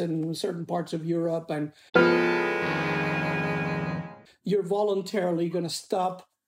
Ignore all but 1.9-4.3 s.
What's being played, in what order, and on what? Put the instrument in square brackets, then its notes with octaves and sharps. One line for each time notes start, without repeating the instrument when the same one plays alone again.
[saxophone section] A2 C#3 G#3 [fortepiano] F3 B3 F6 [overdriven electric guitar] A4
[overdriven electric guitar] F2 D#3